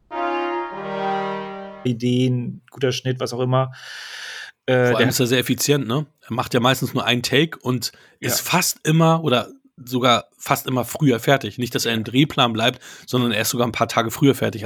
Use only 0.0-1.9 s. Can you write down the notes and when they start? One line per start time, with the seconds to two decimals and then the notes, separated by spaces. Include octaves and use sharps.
0.12 C#4 D#4 F4
0.73 D#3 G3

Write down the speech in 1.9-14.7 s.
Ideen, guter Schnitt, was auch immer. Äh, Vor allem der, ist er sehr effizient, ne? Er macht ja meistens nur einen Take und ist Ja. fast immer oder sogar fast immer früher fertig. Nicht, dass er im Drehplan bleibt, sondern er ist sogar ein paar Tage früher fertig.